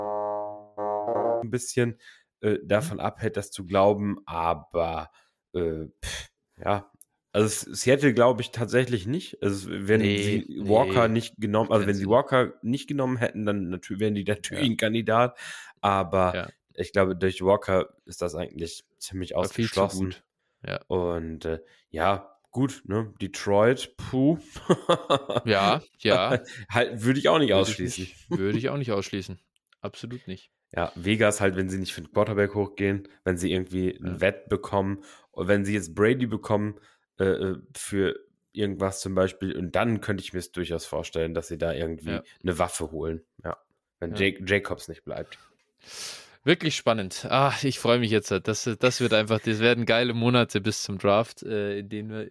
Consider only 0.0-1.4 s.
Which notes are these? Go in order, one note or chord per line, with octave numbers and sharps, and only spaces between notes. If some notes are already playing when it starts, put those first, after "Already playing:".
Already playing: G#2
G#2
A#2
G#2
A#2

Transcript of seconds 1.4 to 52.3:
ein bisschen äh, davon abhält, das zu glauben, aber äh, pff, ja, also Seattle glaube ich tatsächlich nicht. Also wenn Nee, sie Walker nee. nicht genommen, also wenn sie Sinn. Walker nicht genommen hätten, dann natürlich wären die natürlich Ja. ein Kandidat. Aber Ja. ich glaube, durch Walker ist das eigentlich ziemlich War viel zu ausgeschlossen. gut. Ja. Und äh, ja, gut, ne? Detroit, puh. Ja, ja. halt, würde ich auch nicht Würde ausschließen. Ich nicht, würde ich auch nicht ausschließen. Absolut nicht. Ja, Vegas halt, wenn sie nicht für den Quarterback hochgehen, wenn sie irgendwie Ja. Wett bekommen und wenn sie jetzt Brady bekommen äh, äh, für irgendwas zum Beispiel und dann könnte ich mir es durchaus vorstellen, dass sie da irgendwie Ja. eine Waffe holen. Ja, wenn Ja. Jake, Jacobs nicht bleibt. Wirklich spannend. Ah, ich freue mich jetzt. Das, das wird einfach, das werden geile Monate bis zum Draft, äh, in denen wir